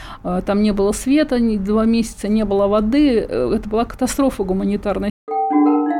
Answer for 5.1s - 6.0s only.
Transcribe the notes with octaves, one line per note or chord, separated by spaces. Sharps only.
A4 G5
C#4 D4 F#4 G#4
A#4 B4 F#5 A5
D#4 E4 F5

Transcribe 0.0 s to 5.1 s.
А, там не было света, два месяца не было воды, э, это была катастрофа гуманитарная.